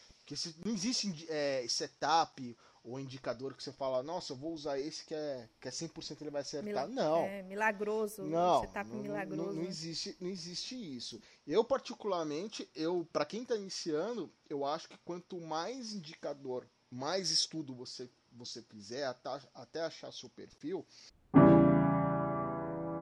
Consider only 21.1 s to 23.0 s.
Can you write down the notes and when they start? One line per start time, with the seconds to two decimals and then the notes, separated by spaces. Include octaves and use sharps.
21.34 E2 C#3 E3 G3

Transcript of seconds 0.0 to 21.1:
Porque se, não existe é, setup ou indicador que você fala, nossa, eu vou usar esse que é, que é 100% ele vai acertar. Mil não. É, milagroso. Não, setup não, milagroso. Não, não, existe, não existe isso. Eu, particularmente, eu para quem está iniciando, eu acho que quanto mais indicador, mais estudo você, você fizer, até, até achar seu perfil,